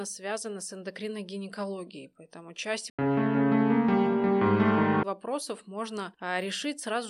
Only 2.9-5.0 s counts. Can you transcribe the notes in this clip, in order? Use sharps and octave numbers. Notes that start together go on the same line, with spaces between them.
C#3
A3
C#3
A3
A#3
G3
G3
G3
G#2
A3
D#3